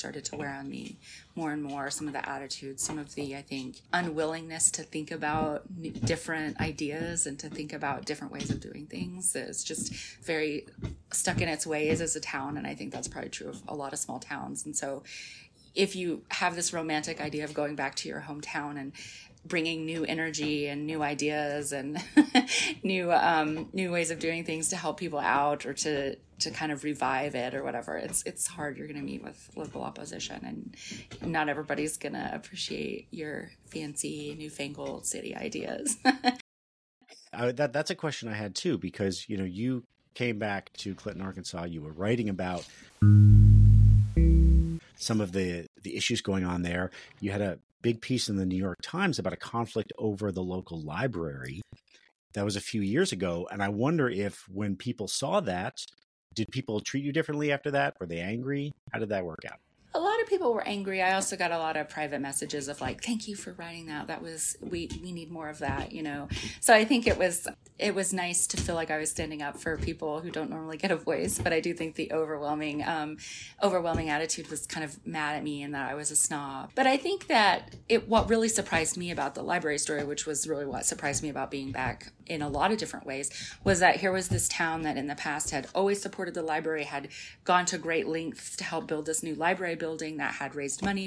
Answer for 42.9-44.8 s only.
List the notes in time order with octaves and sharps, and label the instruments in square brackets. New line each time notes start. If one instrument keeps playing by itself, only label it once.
[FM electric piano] G#2
[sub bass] G1
[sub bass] C2 [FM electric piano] E3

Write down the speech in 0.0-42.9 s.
started to wear on me more and more. Some of the attitudes, some of the I think unwillingness to think about different ideas and to think about different ways of doing things is just very stuck in its ways as a town, and I think that's probably true of a lot of small towns. And so if you have this romantic idea of going back to your hometown and bringing new energy and new ideas and new um, new ways of doing things to help people out or to to kind of revive it or whatever it's it's hard. You're going to meet with local opposition and not everybody's going to appreciate your fancy newfangled city ideas. Uh, that that's a question i had too because you know you came back to clinton arkansas. You were writing about